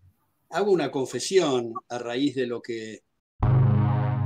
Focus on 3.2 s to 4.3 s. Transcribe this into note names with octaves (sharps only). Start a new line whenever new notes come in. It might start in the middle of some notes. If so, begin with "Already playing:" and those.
G#2 C3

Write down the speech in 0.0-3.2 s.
hago una confesión a raíz de lo que